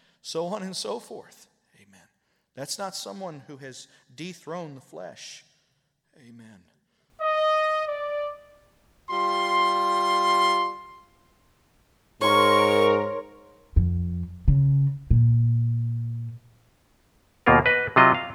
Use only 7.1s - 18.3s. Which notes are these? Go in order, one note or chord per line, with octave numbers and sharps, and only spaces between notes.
D#5
D5
G3 F4 C6
G#2 A#4 C#5 C6 C#6
F2
C#3
A#2
D#2 B2 A#3 F4 A#4
B4 D#5
C3 F#3 F4 D#5
F5